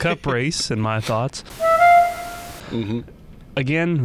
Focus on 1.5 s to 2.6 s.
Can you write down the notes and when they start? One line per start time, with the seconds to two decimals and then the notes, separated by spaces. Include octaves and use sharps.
1.61 E5
1.79 F5